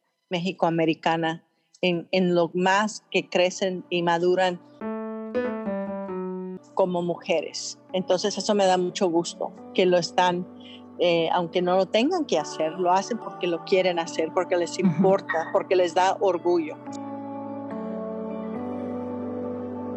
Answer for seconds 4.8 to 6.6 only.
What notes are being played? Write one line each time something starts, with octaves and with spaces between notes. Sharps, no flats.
A3
B3
A3
G3
G3
F#3